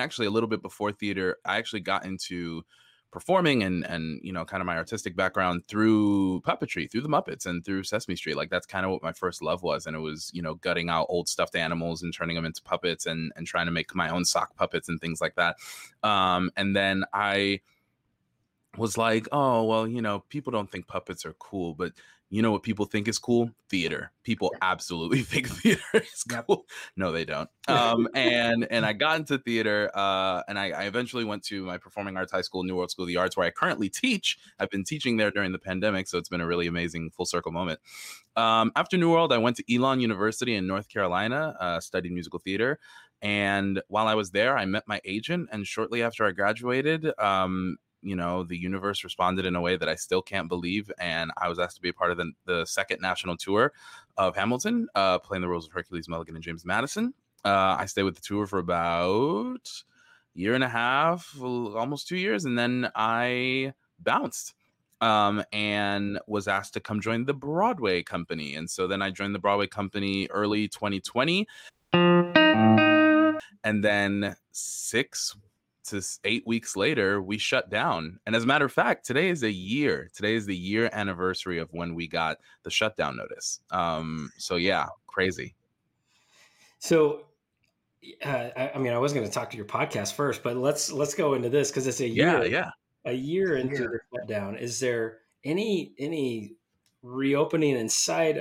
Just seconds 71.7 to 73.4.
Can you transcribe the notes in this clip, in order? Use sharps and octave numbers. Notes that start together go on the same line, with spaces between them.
F3
D#4
A2
D#4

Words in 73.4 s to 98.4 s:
And then six to eight weeks later, we shut down. And as a matter of fact, today is a year. Today is the year anniversary of when we got the shutdown notice. Um, so yeah, crazy. So, uh, I, I, mean, I was going to talk to your podcast first, but let's let's go into this because it's a year. Yeah, yeah. A year into the shutdown. Is there any any reopening in sight?